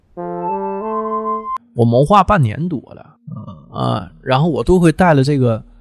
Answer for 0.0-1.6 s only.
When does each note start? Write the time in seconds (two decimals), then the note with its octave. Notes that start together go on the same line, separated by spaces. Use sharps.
0.16 F3 A4
0.38 A5
0.49 G3
0.59 A5
0.81 A3 C6
1.02 C6
1.24 C6